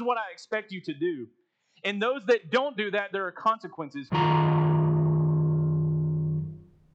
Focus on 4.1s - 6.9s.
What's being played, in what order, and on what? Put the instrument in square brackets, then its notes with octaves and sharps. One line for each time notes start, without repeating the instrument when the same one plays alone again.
[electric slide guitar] F#2 D#3 F4 A#5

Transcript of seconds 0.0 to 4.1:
what I expect you to do. And those that don't do that, there are consequences.